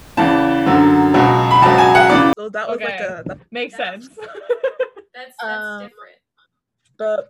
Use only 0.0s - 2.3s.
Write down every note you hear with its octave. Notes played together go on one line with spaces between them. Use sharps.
E2 C#3 E3 A5
F#2 D3 F#3
C#2 B2 F#3
B5
C#2 B2 F#3 A5
G#5
F#5
C#3 E3 D5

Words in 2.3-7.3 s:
Those that was like a. that- Makes That's- sense. That's that's Um, different. but